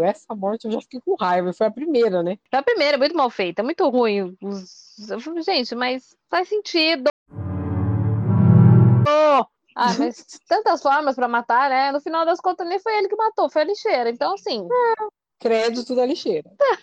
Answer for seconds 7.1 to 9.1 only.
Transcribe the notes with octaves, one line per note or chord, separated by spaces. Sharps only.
F#2 A2 D3
G#2 B2 E3 F#3 G3 A3